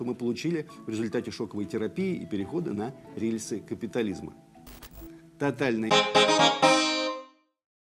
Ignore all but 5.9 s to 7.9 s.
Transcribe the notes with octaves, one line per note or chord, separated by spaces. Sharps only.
G#3 C4
G#3 C4
D#4
A#3 C#4
C4 D#4